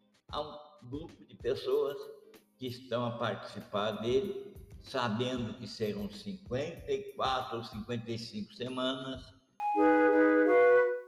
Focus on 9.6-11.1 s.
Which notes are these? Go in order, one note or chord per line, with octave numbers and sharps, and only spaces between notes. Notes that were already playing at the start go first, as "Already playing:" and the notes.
Already playing: G#5
D#4 G#4 B4
D#4 G#4 B4
F#4 B4 F5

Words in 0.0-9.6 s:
a um grupo de pessoas que estão a participar dele, sabendo que serão 54 ou 55 semanas